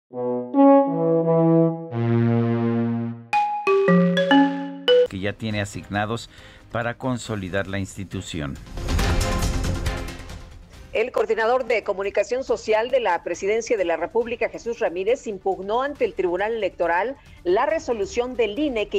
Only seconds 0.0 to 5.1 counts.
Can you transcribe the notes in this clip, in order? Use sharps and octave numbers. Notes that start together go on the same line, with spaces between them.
B2
C#4
E3
E3
A#2
G#5
G4
F3
C#5
C#4
B4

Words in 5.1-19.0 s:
que ya tiene asignados para consolidar la institución. El coordinador de comunicación social de la Presidencia de la República, Jesús Ramírez, impugnó ante el Tribunal Electoral la resolución del INE que